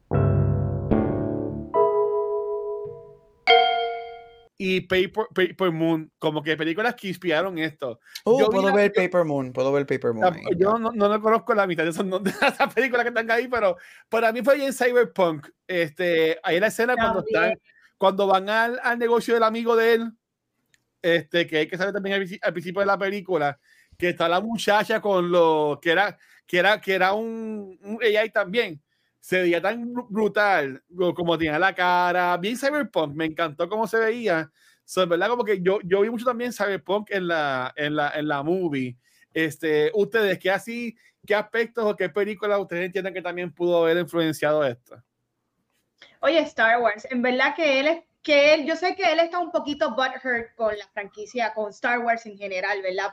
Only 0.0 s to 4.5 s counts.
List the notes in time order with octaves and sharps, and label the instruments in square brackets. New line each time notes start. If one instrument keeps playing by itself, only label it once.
[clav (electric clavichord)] G1 C#2 E5
[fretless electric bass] D2 A2
[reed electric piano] G#4 A#4 E5 B5
[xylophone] A#4 F5 F#5